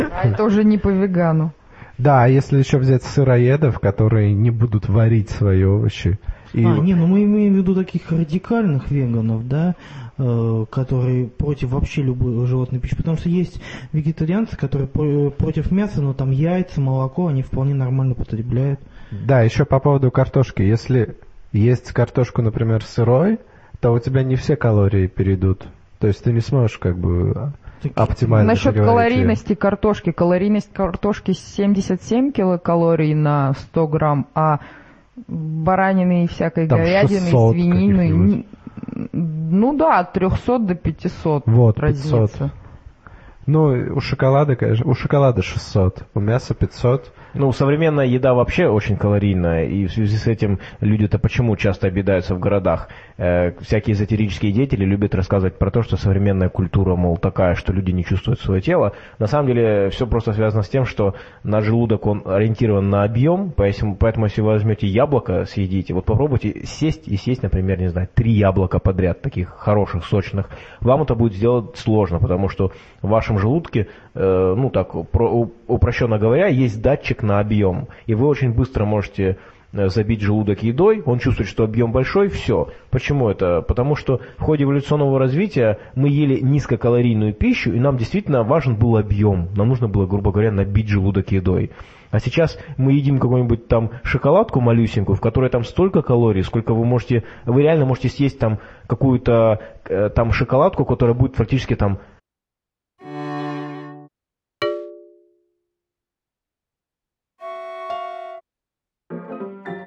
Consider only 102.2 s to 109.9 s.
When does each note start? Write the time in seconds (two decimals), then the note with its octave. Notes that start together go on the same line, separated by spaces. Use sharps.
103.03 D3 F#4
104.62 F4 G#4 D5
107.41 F#4 E5 C#6
107.90 F5
109.10 F3 G#3 A#3 A#4 C#5
109.28 A3 C4 F4 D#6
109.40 G3
109.65 G1 F#3 F4 G4 A6 B6